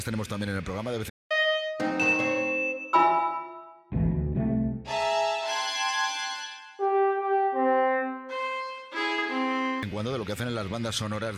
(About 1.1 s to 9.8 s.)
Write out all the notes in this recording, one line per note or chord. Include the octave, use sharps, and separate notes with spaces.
D#5
F#2 C4 D#4
F#2 D#3 C4 E7
C4 C#5
F4 E5 G#5 B5 E6
G#1 D2 B2 E3
D2
C2 C3 G#3 A3
G#4 E5 A5 A#5
G5 A5 C6 F#6 G#6
G4
G4
C4
C5
E4 G#4
C4